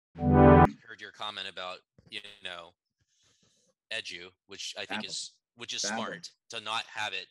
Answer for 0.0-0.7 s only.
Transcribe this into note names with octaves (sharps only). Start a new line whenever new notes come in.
E2 D3 G3 B3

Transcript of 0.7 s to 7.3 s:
heard your comment about you know edu, which I think Babble. is which is Babble. smart to not have it.